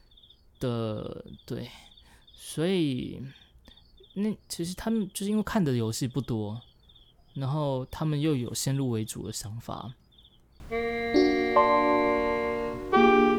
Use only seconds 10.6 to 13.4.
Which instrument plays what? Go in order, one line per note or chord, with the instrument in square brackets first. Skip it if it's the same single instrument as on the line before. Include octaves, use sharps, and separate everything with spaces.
[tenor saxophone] A#3
[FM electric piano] D4 F#4
[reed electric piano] D5 A5 C6
[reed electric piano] A#3 F4 G#4 [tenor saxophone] G4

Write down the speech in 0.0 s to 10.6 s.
的，对。所以那其实他们就是因为看的游戏不多，然后他们又有先入为主的想法，